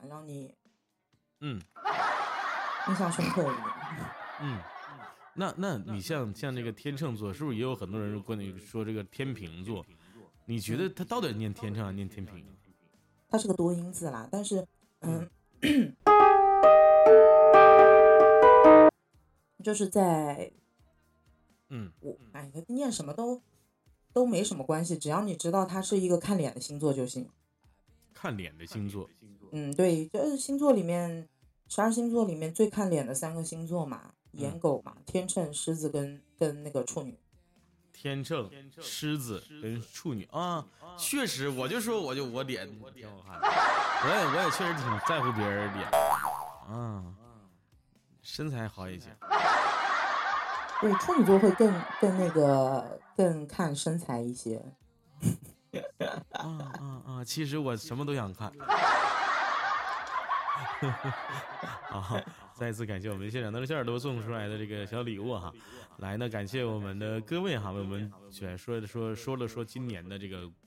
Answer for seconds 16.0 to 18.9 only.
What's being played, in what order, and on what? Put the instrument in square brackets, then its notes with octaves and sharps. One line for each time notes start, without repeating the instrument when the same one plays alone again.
[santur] G#4
G4
D#5
A4
G4
G4
G4
B4
D#4